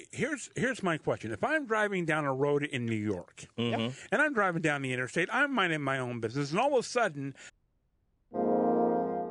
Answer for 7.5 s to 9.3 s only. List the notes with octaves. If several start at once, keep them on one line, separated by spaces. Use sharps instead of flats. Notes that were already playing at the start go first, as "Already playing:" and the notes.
F2 G#2 F3 A#3